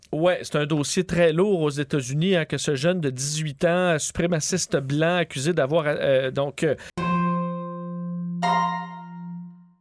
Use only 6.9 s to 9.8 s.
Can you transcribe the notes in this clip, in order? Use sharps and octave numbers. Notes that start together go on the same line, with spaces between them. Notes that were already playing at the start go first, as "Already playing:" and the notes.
F3 C5
F5 A#5 C6